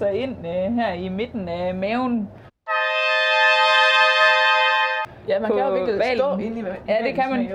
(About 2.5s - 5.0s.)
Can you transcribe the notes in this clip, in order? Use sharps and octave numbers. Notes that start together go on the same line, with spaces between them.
C5 D#5 A5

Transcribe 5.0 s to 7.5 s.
Ja, man på kan jo virkelig hvalen. stå inde i Ja, det kan man.